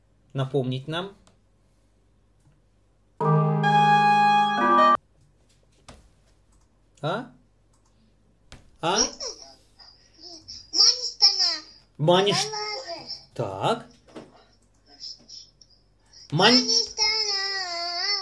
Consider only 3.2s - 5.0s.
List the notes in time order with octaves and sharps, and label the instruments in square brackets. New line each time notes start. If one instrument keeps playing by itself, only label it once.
[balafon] D#3 [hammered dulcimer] G#3 G4
[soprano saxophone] G#5
[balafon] B3 F4 [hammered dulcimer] D5 G5
[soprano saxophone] D#5